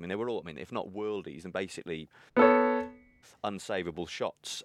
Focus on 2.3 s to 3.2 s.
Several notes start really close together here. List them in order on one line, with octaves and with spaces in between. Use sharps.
B3 A4 C#5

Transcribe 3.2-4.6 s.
unsavable shots.